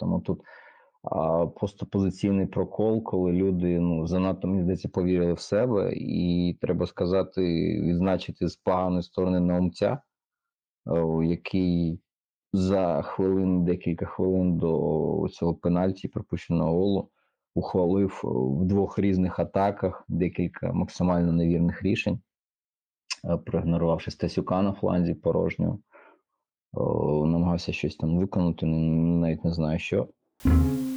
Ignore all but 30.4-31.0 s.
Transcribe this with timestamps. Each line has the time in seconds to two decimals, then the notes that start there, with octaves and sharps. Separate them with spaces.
30.45 D#2 C4
30.61 C#3